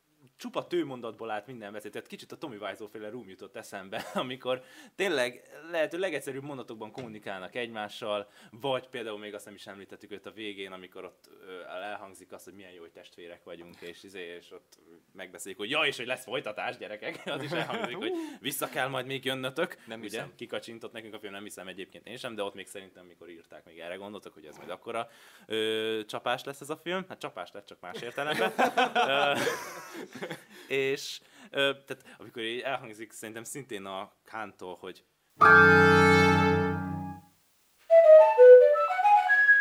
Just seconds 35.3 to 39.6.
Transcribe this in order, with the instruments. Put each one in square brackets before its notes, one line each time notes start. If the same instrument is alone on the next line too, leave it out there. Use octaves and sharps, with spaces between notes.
[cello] F#2 D#3 [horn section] A4 [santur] G#5 D6 [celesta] D#6 F6 G6
[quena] E5
D#5
A5
B4
D5
E6
F#5
G#5
F#5
G#6